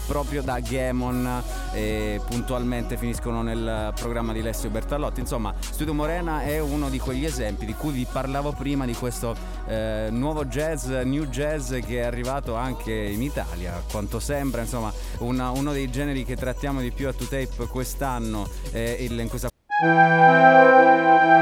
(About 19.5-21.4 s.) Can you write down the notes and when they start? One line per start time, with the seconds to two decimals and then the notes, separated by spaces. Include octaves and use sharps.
19.71 G#5
19.82 E3 G5
20.28 C4
20.74 E3
21.21 E3